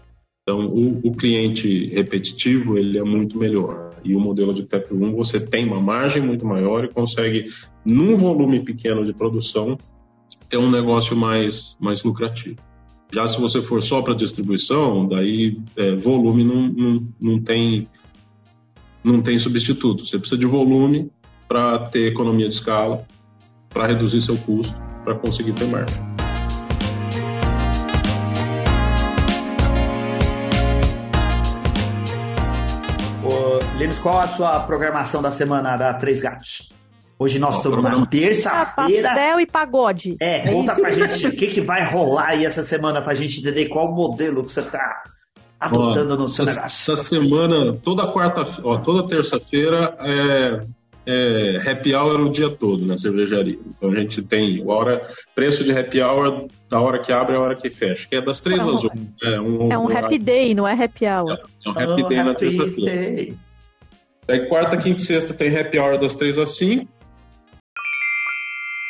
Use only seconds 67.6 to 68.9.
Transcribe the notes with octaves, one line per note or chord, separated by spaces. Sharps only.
D6 F6 D#7
D7
C#7
C7 D7
D6 F6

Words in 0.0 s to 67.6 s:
Então, o, o cliente repetitivo, ele é muito melhor. E o modelo de Tap Room, você tem uma margem muito maior e consegue, num volume pequeno de produção, ter um negócio mais, mais lucrativo. Já se você for só para distribuição, daí é, volume não, não, não, tem, não tem substituto. Você precisa de volume para ter economia de escala, para reduzir seu custo, para conseguir ter margem. Lênis, qual a sua programação da semana da Três Gatos? Hoje nós estamos na terça-feira. Pastel e pagode. É, é conta pra gente o que, que vai rolar aí essa semana pra gente entender qual modelo que você tá adotando ó, no seu essa, negócio. Essa semana, toda quarta, ó, toda terça-feira é, é happy hour o dia todo na cervejaria. Então a gente tem o hora, preço de happy hour da hora que abre à hora que fecha, que é das três às oito. É um, é um happy day, não é happy hour. É, é um happy oh, day happy na terça-feira. Daí quarta, quinta e sexta tem happy hour das três às cinco.